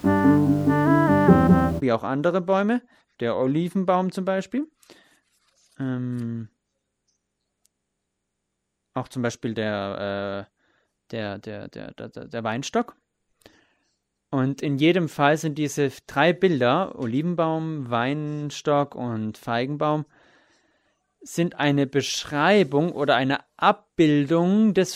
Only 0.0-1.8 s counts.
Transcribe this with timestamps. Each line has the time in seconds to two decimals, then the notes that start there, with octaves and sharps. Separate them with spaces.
0.03 G2 D4
0.24 D3
0.46 D3
0.66 D3 D4
0.86 D3 E4
1.08 G2 D4
1.28 E2 C4
1.49 E2 C4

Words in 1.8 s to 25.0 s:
wie auch andere Bäume, der Olivenbaum zum Beispiel, ähm, auch zum Beispiel der, äh, der, der, der, der, der Weinstock. Und in jedem Fall sind diese drei Bilder, Olivenbaum, Weinstock und Feigenbaum, sind eine Beschreibung oder eine Abbildung des